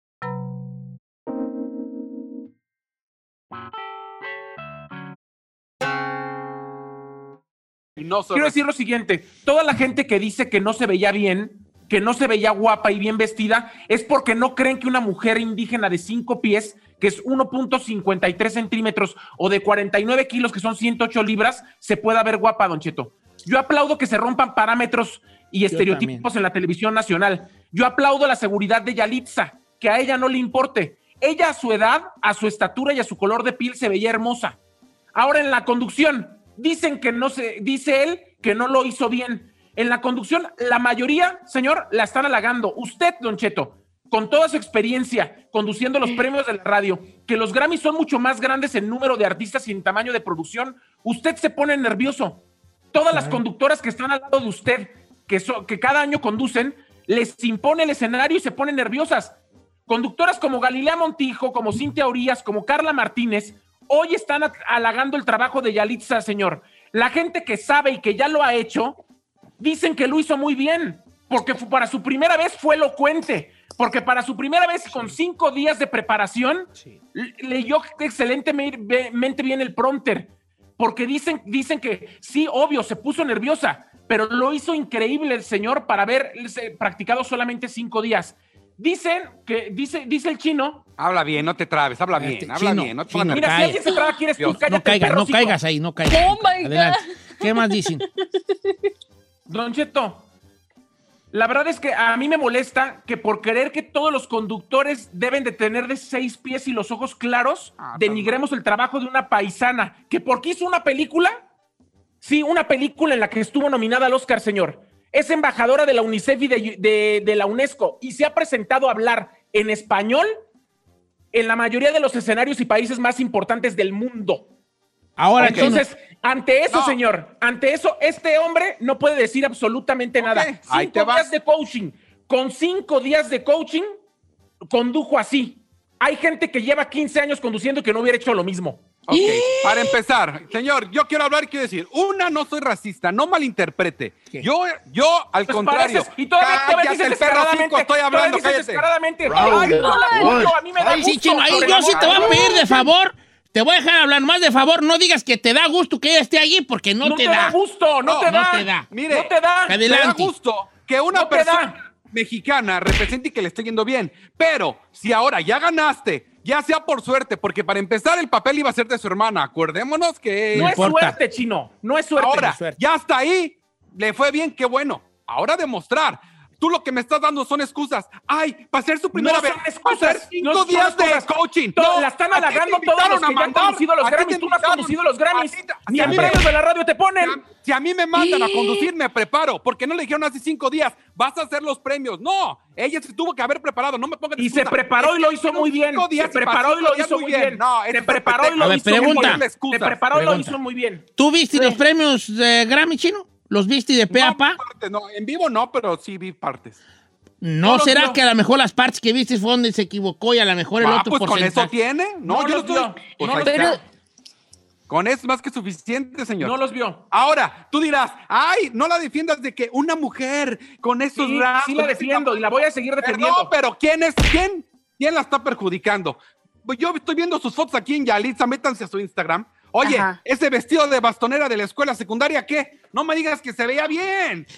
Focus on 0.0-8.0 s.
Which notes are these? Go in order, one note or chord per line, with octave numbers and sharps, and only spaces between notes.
C3 F#3 B4 A#5 B5
A#3 C4 C#4 D#4 A#4
F#2 A#2 F#3
G4 A4
G4 A4 C5 C#5
D2 E5
D3 F#3 C#4
C#3 C4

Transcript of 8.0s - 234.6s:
no quiero racista. decir lo siguiente. Toda la gente que dice que no se veía bien, que no se veía guapa y bien vestida, es porque no creen que una mujer indígena de cinco pies que es 1.53 centímetros, o de 49 kilos, que son 108 libras, se pueda ver guapa, Don Cheto. Yo aplaudo que se rompan parámetros y estereotipos en la televisión nacional. Yo aplaudo la seguridad de Yalitza, que a ella no le importe. Ella a su edad, a su estatura y a su color de piel se veía hermosa. Ahora en la conducción, dicen que no se, dice él que no lo hizo bien. En la conducción, la mayoría, señor, la están halagando. Usted, Don Cheto, con toda su experiencia conduciendo los premios de la radio, que los Grammys son mucho más grandes en número de artistas y en tamaño de producción, usted se pone nervioso. Todas las conductoras que están al lado de usted, que, so- que cada año conducen, les impone el escenario y se ponen nerviosas. Conductoras como Galilea Montijo, como Cintia Urias, como Carla Martínez, hoy están halagando el trabajo de Yalitza, señor. La gente que sabe y que ya lo ha hecho, dicen que lo hizo muy bien, porque para su primera vez fue elocuente, porque para su primera vez con cinco días de preparación, l- leyó excelentemente bien el prompter, porque dicen, dicen que sí, obvio, se puso nerviosa, pero lo hizo increíble el señor para haber practicado solamente cinco días. Dicen que, dice, dice el chino, Habla bien, no te trabes, habla bien, Este, habla chino, bien. No te chino, mira, si alguien se traba, quieres tú, Dios, cállate, No caigas, no caigas ahí, no caigas. Oh my Adelante. God. ¿Qué más dicen? Don Cheto, la verdad es que a mí me molesta que por creer que todos los conductores deben de tener de seis pies y los ojos claros, Ah, denigremos el trabajo de una paisana que porque hizo una película, sí, una película en la que estuvo nominada al Oscar, señor. Es embajadora de la UNICEF y de, de- de la UNESCO y se ha presentado a hablar en español en la mayoría de los escenarios y países más importantes del mundo. Ahora, Entonces, chino, ante eso, No. señor, ante eso, este hombre no puede decir absolutamente nada. ahí te Cinco vas. días de coaching. Con cinco días de coaching, condujo así. Hay gente que lleva 15 años conduciendo que no hubiera hecho lo mismo. Ok, para empezar, señor, yo quiero hablar y quiero decir, una, no soy racista, no malinterprete. Yo, yo, al Pues contrario, pareces- y todavía, todavía dices cállate el perro cinco, estoy hablando, cállate. descaradamente, "Ay, no, la one. apoyo, a mí me da Ay, sí, gusto". chino, ahí yo sí te voy a pedir de favor. Te voy a dejar hablar más de favor. No digas que te da gusto que ella esté allí porque no, No te, te da. gusto, no te da. No te da. Mire, No te da. Adelante. me da gusto que una persona mexicana represente y que le esté yendo bien. Pero si ahora ya ganaste, ya sea por suerte, porque para empezar el papel iba a ser de su hermana, acordémonos que... No es importa. suerte, chino. No es suerte. Ahora, es suerte. ya hasta ahí, le fue bien, qué bueno. Ahora demostrar. Tú lo que me estás dando son excusas. Ay, para ser su primera No vez. son excusas, cinco no son días de coaching. No, la están ¿a ti te halagando todos los que a ya han mandar? conducido los ¿A ti te Grammys. Tú no has conducido los Grammys. Ni si a en mí premios me- de la radio te ponen. Si a mí me mandan a conducir, me preparo. Porque no le dijeron hace cinco días, vas a hacer los premios. No, ella se tuvo que haber preparado. No me pongan Y se preparó y lo hizo muy bien. Se preparó y lo hizo muy bien. No, Se preparó y lo hizo muy bien. Se preparó y lo hizo muy bien. ¿Tú viste los premios de Grammy, chino? ¿Los viste de pe a No, pa? no, en vivo no, pero sí vi partes. ¿No será que a lo mejor las partes que viste fue donde se equivocó y a lo mejor el Ah, otro pues con porcentaje? eso tiene. No, No yo los no estoy. vio. Pues No. Con eso es más que suficiente, señor. No los vio. Ahora, tú dirás, ay, no la defiendas de que una mujer con estos Sí, rasgos- sí la defiendo y la voy a seguir defendiendo. No, pero ¿quién es? ¿Quién? ¿Quién la está perjudicando? Yo estoy viendo sus fotos aquí en Yalitza, métanse a su Instagram. Oye, Ajá. ese vestido de bastonera de la escuela secundaria, ¿qué? No me digas que se veía bien.